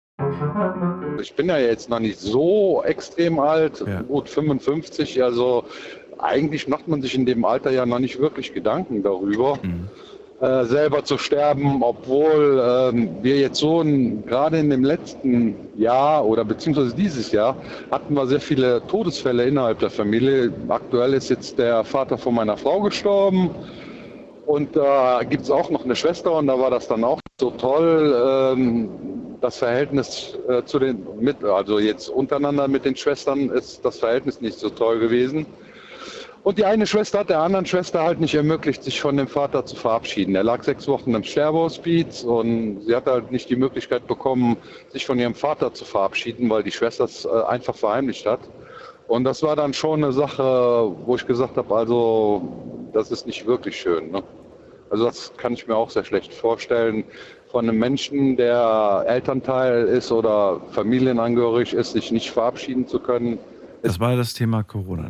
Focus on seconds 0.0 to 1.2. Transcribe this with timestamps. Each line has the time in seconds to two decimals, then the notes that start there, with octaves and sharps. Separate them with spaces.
0.19 F2 C#3
0.39 D3
0.47 F2
0.55 G#3
0.61 F#3
0.75 F#3
0.80 F3
1.02 D3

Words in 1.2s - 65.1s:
ich bin ja jetzt noch nicht so extrem alt, gut 55, also eigentlich macht man sich in dem Alter ja noch nicht wirklich Gedanken darüber, äh, selber zu sterben, obwohl ähm, wir jetzt so ein, gerade in dem letzten Jahr oder beziehungsweise dieses Jahr hatten wir sehr viele Todesfälle innerhalb der Familie. Aktuell ist jetzt der Vater von meiner Frau gestorben. Und da äh, gibt es auch noch eine Schwester und da war das dann auch so toll, ähm, das Verhältnis äh, zu den, mit, also jetzt untereinander mit den Schwestern ist das Verhältnis nicht so toll gewesen. Und die eine Schwester hat der anderen Schwester halt nicht ermöglicht, sich von dem Vater zu verabschieden. Er lag sechs Wochen im Sterbehospiz und sie hat halt nicht die Möglichkeit bekommen, sich von ihrem Vater zu verabschieden, weil die Schwester es äh, einfach verheimlicht hat. Und das war dann schon eine Sache, wo ich gesagt habe, also das ist nicht wirklich schön. Ne? Also das kann ich mir auch sehr schlecht vorstellen, von einem Menschen, der Elternteil ist oder familienangehörig ist, sich nicht verabschieden zu können. Das war das Thema Corona,